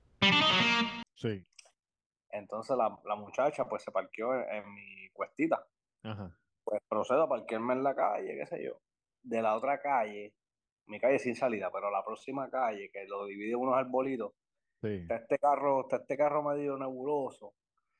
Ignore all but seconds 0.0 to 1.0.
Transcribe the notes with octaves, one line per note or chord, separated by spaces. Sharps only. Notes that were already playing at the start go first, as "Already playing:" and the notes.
G3
D4
D#4
F#3
A#3